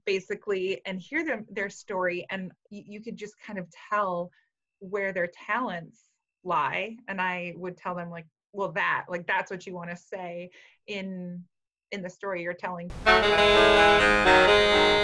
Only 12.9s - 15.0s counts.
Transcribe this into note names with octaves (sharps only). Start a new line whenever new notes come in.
A2 F#3 A3
G#3
E3
G#3
A2
E3
G#2
D#3 F#3
G#2 G#3
D#3 F#3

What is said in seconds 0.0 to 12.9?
basically and hear them their story and you, you could just kind of tell where their talents lie. And I would tell them like, well, that, like that's what you want to say in in the story you're telling